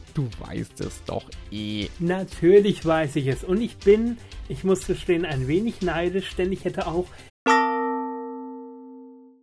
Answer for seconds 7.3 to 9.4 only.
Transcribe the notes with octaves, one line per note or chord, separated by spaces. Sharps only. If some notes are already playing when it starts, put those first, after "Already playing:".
C4 A#4 A5 D6 E6 A#6